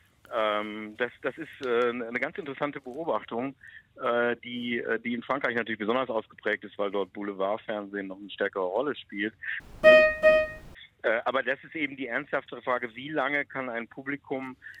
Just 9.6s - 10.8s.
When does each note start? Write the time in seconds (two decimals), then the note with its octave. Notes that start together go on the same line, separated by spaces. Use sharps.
9.84 D#5
10.23 D#5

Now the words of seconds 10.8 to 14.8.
Äh, aber das ist eben die ernsthaftere Frage, wie lange kann ein Publikum